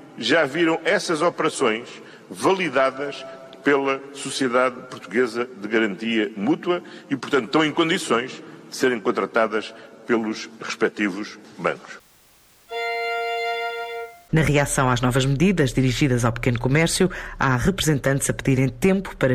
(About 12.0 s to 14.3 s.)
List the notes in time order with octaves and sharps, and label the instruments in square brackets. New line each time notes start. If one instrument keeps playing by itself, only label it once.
[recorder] A#4 [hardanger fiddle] F5